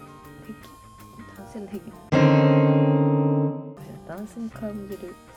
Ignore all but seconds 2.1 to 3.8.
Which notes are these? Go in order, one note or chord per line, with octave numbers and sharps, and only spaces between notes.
D3 D#3 C4 C#4 D#4